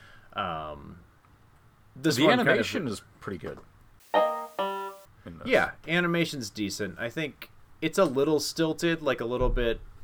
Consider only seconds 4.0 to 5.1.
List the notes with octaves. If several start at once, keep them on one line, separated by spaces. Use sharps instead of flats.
A#3 A4 D#5 G5 A#5
G3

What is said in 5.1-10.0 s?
yeah, animation's decent. I think it's a little stilted, like a little bit,